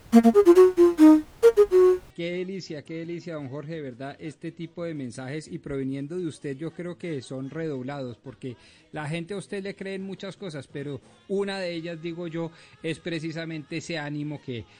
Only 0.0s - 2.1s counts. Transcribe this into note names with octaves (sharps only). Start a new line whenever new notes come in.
A#3
A#3
G#4
F4
F#4
F4
D#4
A#4
G#4
F#4